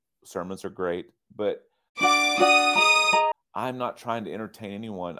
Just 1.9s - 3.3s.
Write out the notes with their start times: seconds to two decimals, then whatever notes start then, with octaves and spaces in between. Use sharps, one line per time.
2.01 D4 F#4 D5 F#5 D6
2.38 D4 F#4 D5 F#5 D#6
2.75 G#4 D#5 A#5 D#6
3.12 G#4 D#5 A#5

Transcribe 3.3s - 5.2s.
I'm not trying to entertain anyone.